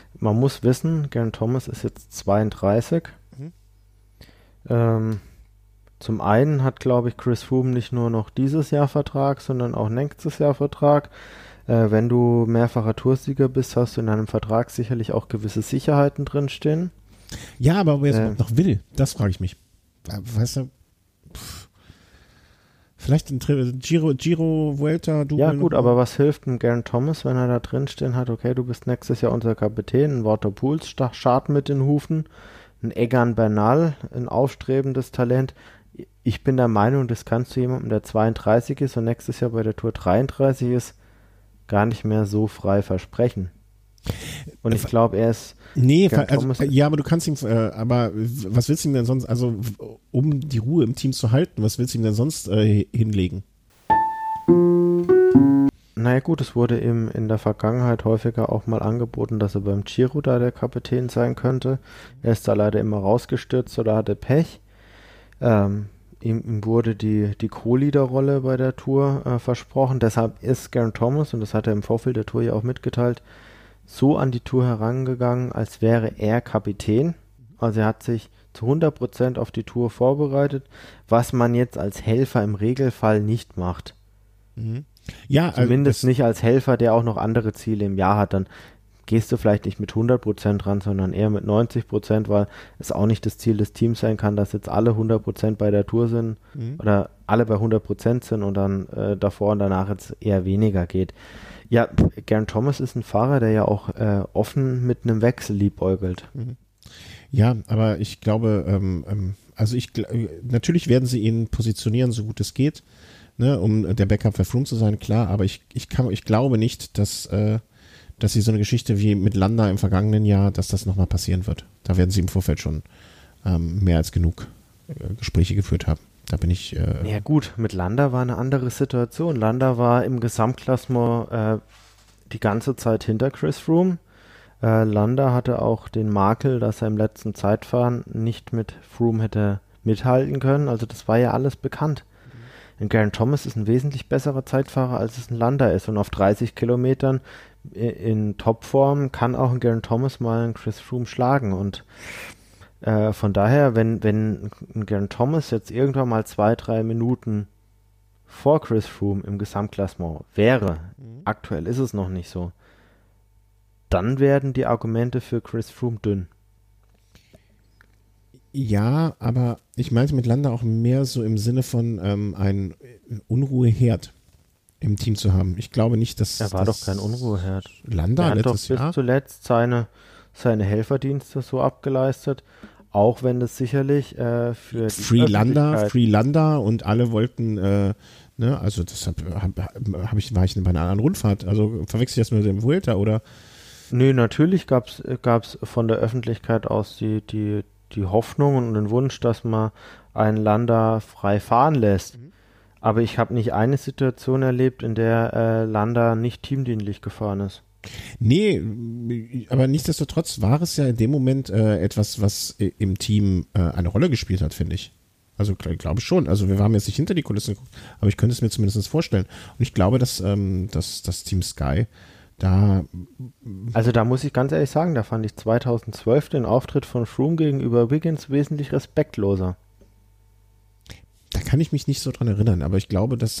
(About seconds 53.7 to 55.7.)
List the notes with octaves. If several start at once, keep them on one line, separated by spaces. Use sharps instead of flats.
A5
F3
F#4
C#3